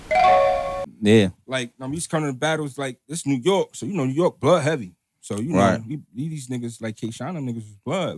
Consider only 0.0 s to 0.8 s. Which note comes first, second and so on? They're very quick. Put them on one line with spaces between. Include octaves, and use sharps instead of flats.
D#5 F#5 F5 C#6 C#5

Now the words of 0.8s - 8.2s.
yeah. like I'm used to coming to battles like this New York, so you know New York blood heavy. So you know Right. we, we these niggas like K Shine, them niggas was blood.